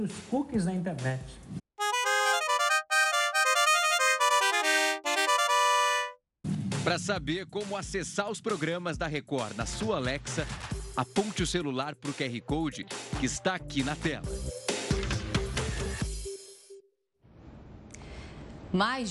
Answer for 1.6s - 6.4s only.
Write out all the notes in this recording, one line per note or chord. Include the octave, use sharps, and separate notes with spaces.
G#4
B4
G#4 C5
G5
F5
D#5
B4 D5
D5 F5
D#5 G5
D#5 G5
D#5
D5 F5
D#5 G5
C5 D#5
D5 F5
D#5
F5
D#5
F5
C5 D#5
B4 D5
B4 D5
G4 B4
F4 G#4
D#4 G4
D4 F4
D#4 G4
B4 D5
D5 F5
B4 D5